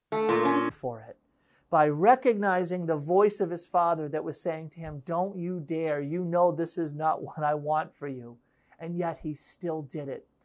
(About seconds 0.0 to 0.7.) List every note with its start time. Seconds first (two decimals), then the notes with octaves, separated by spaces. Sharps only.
0.12 A3
0.29 A#2
0.45 C#4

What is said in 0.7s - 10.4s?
for it by recognizing the voice of his father that was saying to him, Don't you dare. You know this is not what I want for you. And yet he still did it